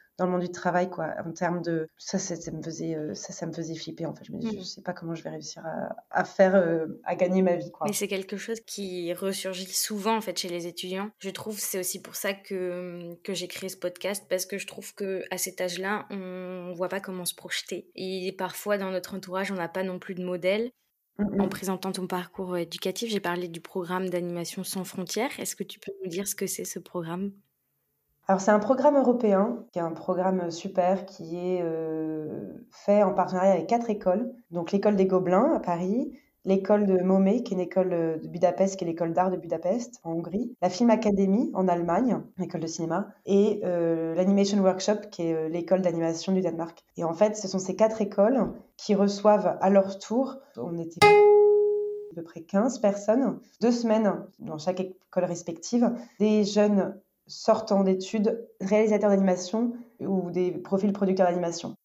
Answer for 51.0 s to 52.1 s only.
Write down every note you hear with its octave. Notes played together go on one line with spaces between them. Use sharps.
G#4